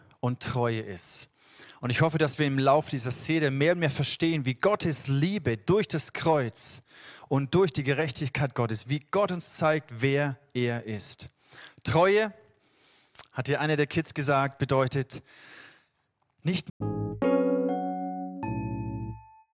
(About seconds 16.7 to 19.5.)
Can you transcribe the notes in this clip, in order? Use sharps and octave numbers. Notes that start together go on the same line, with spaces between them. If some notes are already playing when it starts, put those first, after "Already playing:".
A1 G#2 G#4
F#3 C4 C#4 A4 B4
F#5
B1 A2 A5